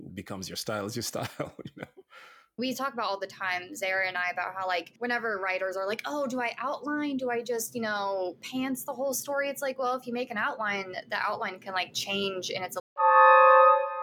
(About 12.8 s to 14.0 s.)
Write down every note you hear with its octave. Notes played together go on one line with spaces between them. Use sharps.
C5 C#5 A5 D#6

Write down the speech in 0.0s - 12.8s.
becomes your style is your style, you know we talk about all the time, Zara and I, about how like whenever writers are like, "Oh, do I outline? Do I just you know pants the whole story?" It's like, well, if you make an outline, the outline can like change, and it's a